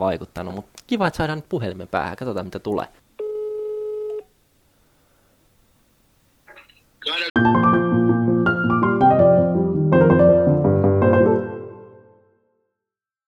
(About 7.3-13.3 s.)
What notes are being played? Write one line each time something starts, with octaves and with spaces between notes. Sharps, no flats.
A#2 G6
A5
F3 C6
D6
F3 G6
A#2
A#2
F3
F3 F6
A#2
D6
G3 C6
C3 G5
D#5
F2 D5
F2
G3
D#3
F2 C5
A#4
F2 C5
D5
F3
D3
G2
G2
A#2 C5
C5
G3
A4